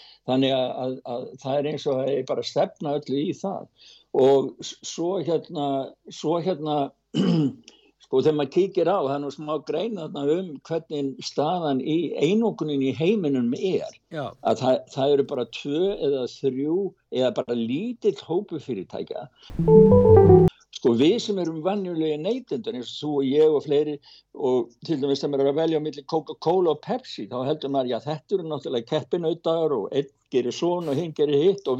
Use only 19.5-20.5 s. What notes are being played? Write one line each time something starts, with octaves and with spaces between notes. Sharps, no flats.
E3
A4
G3
G2 B4
A4
G2
G4
E3 F#4